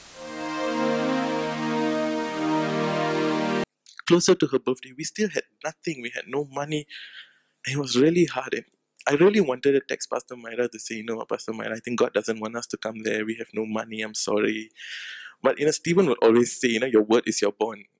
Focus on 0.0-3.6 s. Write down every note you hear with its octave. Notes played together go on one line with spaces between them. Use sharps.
D#3 A#3 C5
C4
D#4
D#3 G3 A#3
F4
G4